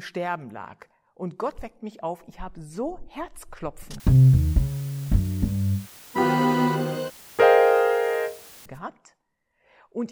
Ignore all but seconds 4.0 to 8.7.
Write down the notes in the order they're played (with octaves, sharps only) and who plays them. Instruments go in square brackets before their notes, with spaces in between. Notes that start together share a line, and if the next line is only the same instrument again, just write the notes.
[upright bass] C3
D#2
C#3
F#2 D4
G2
[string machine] D#3 C5 F#6 [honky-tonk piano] F#3 F4 G4 [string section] B3 [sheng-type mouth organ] B5
[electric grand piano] G#4 A#4 C5 D#5 F5 G5